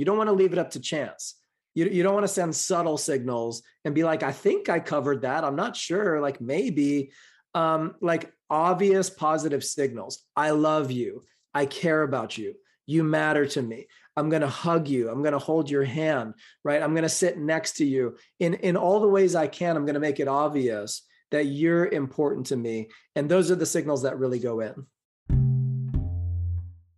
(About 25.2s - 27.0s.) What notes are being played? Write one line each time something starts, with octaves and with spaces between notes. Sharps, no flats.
C3 A3
F2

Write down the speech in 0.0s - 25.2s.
You don't want to leave it up to chance. You, you don't want to send subtle signals and be like, I think I covered that. I'm not sure. Like maybe, um, like obvious positive signals. I love you. I care about you. You matter to me. I'm going to hug you. I'm going to hold your hand, right? I'm going to sit next to you. In in all the ways I can, I'm going to make it obvious that you're important to me. And those are the signals that really go in.